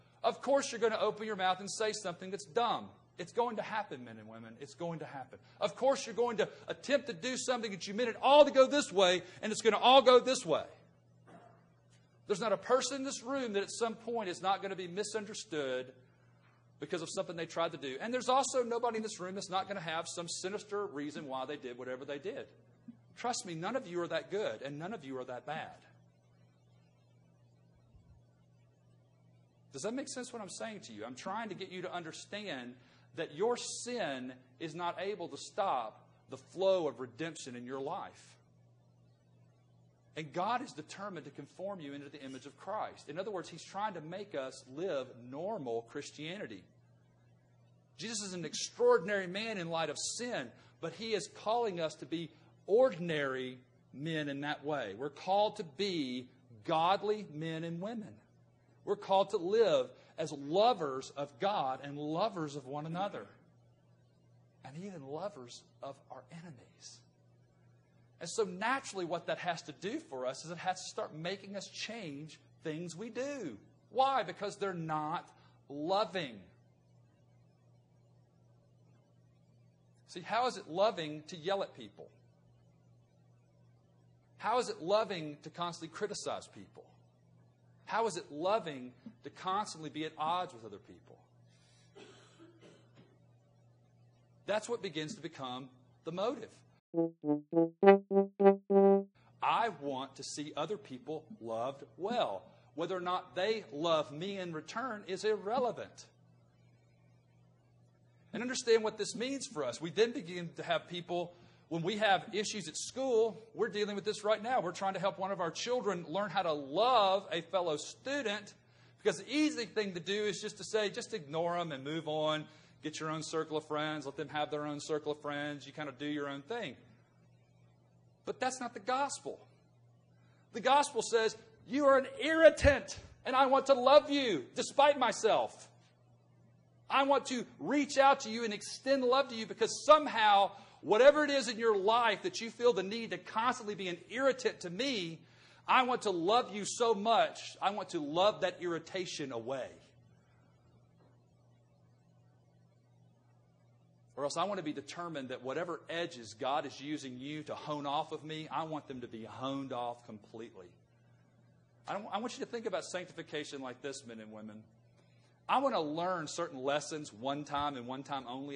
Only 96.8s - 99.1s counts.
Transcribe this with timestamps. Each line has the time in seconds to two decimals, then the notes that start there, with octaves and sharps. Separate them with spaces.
96.94 E3
97.24 D3
97.53 E3
97.83 G3
98.12 G3
98.40 G3
98.70 G3